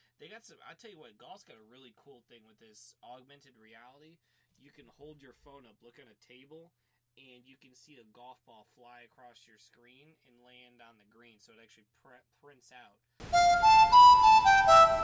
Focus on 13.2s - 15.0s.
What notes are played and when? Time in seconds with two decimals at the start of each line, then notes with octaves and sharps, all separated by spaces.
13.33 F5
13.62 A5
13.92 B5
14.22 A5
14.45 G5
14.67 E5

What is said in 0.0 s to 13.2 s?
They got some. I tell you what, golf's got a really cool thing with this augmented reality. You can hold your phone up, look at a table, and you can see a golf ball fly across your screen and land on the green. So it actually pr- prints out